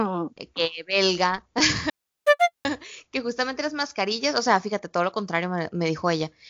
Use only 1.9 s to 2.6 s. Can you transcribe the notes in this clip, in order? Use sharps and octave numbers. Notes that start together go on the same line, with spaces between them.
D5
F5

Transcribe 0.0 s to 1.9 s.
que belga,